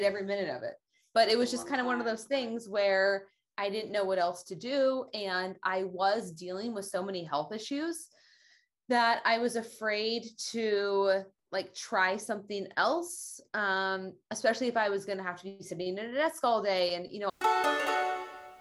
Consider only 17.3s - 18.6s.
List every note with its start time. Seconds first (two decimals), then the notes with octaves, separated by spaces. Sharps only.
17.41 F#4 A4
17.64 D4 D#5
17.80 C#5
17.87 F#4 A4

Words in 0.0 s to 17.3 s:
every minute of it. But it was just kind of one of those things where I didn't know what else to do and I was dealing with so many health issues that I was afraid to like try something else um, especially if i was going to have to be sitting at a desk all day and you know